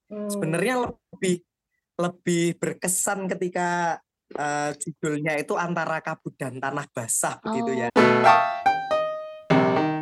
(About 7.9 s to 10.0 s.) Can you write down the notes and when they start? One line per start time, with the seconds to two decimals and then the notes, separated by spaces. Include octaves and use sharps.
7.96 B2 A3 B3
8.24 E5 F5 G5 A5 C#6 D#6
8.66 G5
8.91 D#5
9.50 A#1 C3 G3
9.76 D#3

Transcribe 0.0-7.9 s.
Mm. Sebenarnya lebih lebih berkesan ketika uh, judulnya itu antara kabut dan tanah basah begitu ya.